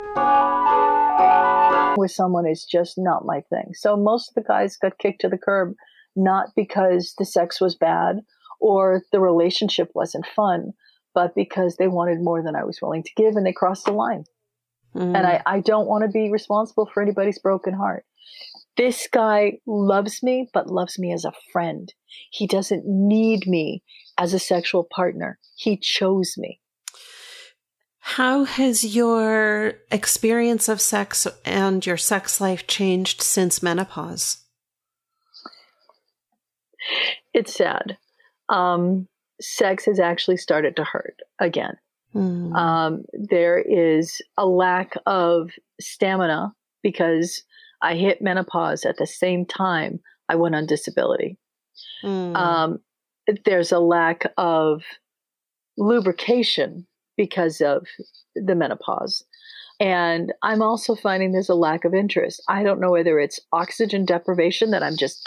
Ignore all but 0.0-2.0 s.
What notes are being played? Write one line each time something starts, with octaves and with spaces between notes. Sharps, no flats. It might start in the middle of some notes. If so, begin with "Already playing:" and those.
Already playing: G#4
B3 D4 F#4 C#5 G#5
B5
B5
D4 G#4 B4 A5
F#5
F#3 B3 F#4 G#5
A5
B5
A5
D4 F#4 C#5 F5 B5